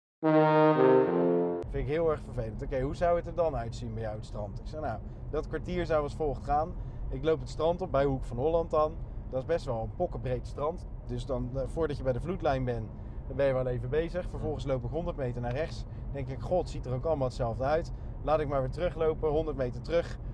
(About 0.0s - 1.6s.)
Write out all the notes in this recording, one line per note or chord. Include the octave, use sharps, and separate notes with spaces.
D#3
C3
F2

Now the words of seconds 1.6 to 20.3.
Vind ik heel erg vervelend. Oké, hoe zou het er dan uitzien bij jou het strand? Ik zei, nou, dat kwartier zou als volgt gaan. Ik loop het strand op, bij Hoek van Holland dan. Dat is best wel een pokkenbreed strand. Dus dan, eh, voordat je bij de vloedlijn bent, dan ben je wel even bezig. Vervolgens loop ik 100 meter naar rechts. denk ik, god, ziet er ook allemaal hetzelfde uit. Laat ik maar weer teruglopen, 100 meter terug.